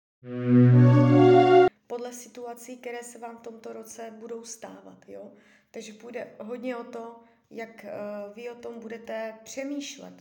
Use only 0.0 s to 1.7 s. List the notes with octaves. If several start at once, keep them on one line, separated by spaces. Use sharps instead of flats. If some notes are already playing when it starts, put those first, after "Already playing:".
B2
D4 C#5
F#4 F5